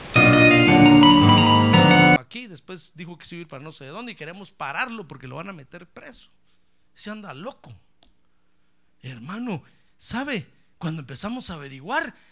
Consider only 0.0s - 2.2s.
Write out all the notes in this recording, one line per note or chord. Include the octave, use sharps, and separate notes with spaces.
B1 A#2 F#3 D4 F4 D#5
D#5
F5
D#2 D3 F#3 D4 F#5
A#5
B5
G#2 D#3 A#3
B5
A#5
B5
D3 F3 B3 A#5
F#5